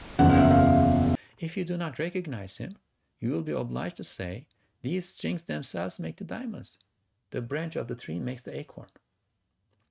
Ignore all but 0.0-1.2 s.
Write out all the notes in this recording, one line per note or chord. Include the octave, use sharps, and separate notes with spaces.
F#1 E2 C#3 F3 F#5
F5
E5
F5